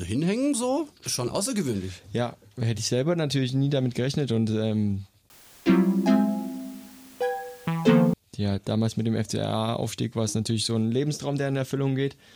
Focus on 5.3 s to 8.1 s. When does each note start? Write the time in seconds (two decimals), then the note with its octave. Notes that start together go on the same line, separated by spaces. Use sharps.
5.66 F#3 G3 C4 E4 F4
6.06 G#3 C4 E5 G#5
7.21 B4 G5 G#6
7.67 E3
7.85 D#3 F3 A#3 B3 A4 C5